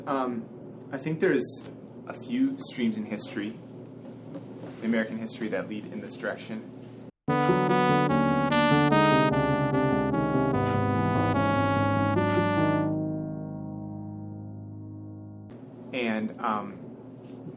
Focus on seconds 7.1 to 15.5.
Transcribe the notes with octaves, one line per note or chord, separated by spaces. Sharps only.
D3 B3
F#3
F#3 B3
D3
D#2 C#4
B3
D#2 D4
D3
G#3 D#4
C3
C#2 D4
C#2
C3 D4
C#2
D#3 C#4
C3
G#1 B3
G#1
E3
G#1
G#1 C#4
G#1
G#1
G#1
F#3 D4
F#3
D#3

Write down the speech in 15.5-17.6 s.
And um,